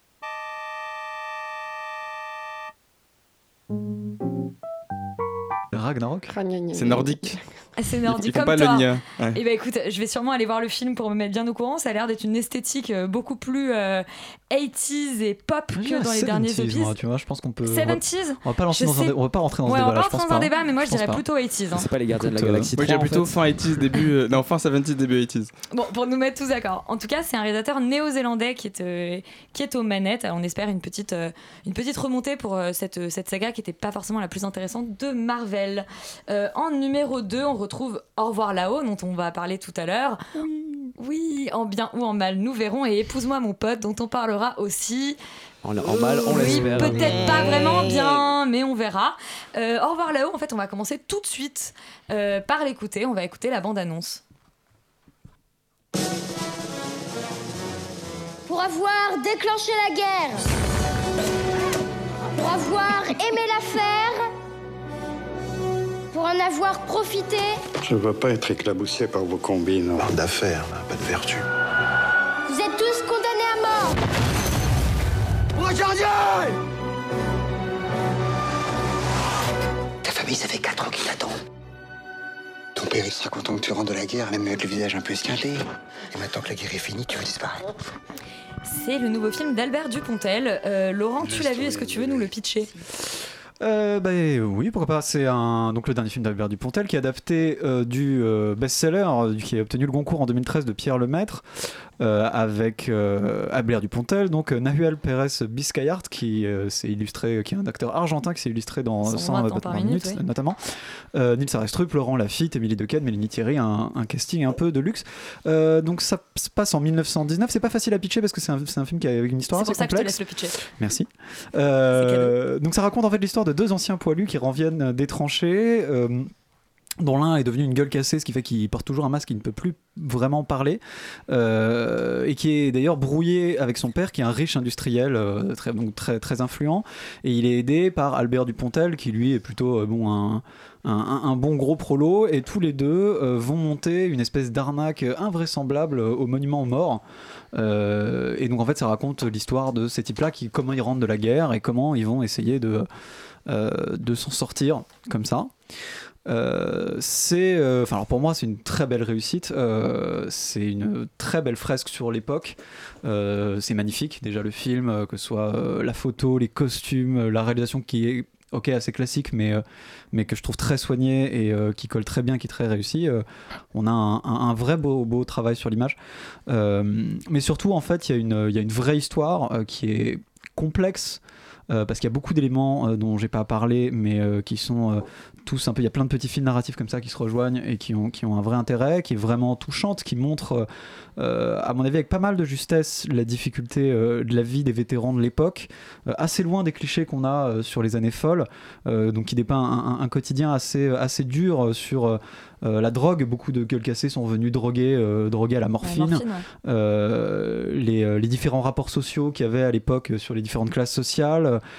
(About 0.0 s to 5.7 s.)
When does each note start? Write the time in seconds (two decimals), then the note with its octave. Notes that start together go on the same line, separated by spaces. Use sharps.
0.23 D#5 A5 D6
3.69 A2 G#3
4.20 A#2 F3 C4 C#4 G4
4.63 E5
4.90 G2 G5
5.18 F#2 A#4 B5 C#6
5.50 G5 A5 B5 D6